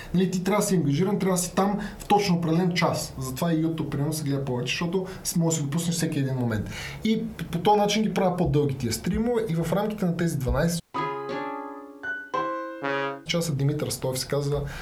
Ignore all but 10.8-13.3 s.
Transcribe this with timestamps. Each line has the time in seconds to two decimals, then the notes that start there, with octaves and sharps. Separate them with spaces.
10.94 C#3 F4 G#4 B5 D#6
11.29 C#4 D4 G#4
12.03 F#6
12.34 E4 C5
12.82 C#3